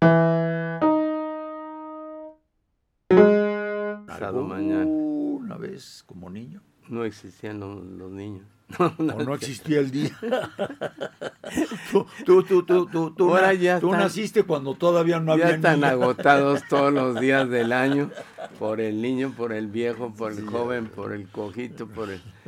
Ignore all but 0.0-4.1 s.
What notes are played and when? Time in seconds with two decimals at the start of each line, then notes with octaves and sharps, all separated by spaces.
0.02 E3
0.82 D#4
3.11 F#3
3.17 G#3